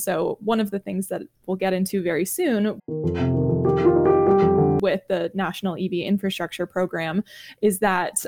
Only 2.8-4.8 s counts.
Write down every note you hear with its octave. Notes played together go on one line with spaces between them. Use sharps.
D#3
F2
C3
D#3
F2
D#3 G4
D#3 F4
D#4
G4
D#4
G3 G4
F2
D3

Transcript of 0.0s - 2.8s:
so, one of the things that we'll get into very soon